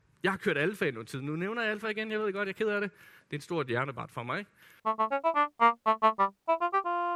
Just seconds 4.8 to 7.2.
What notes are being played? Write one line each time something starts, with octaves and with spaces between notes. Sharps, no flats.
A3
A3
C#4
E4
D4
A#3
A3
A3
G3
E4
F4
G4
F4